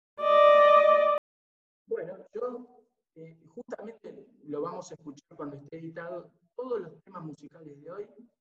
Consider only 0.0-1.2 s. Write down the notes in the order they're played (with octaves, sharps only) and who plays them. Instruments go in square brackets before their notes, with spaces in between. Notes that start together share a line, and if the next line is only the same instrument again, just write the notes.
[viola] D5 D#5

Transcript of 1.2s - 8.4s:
Bueno, yo eh, justamente lo vamos a escuchar cuando esté editado. Todos los temas musicales de hoy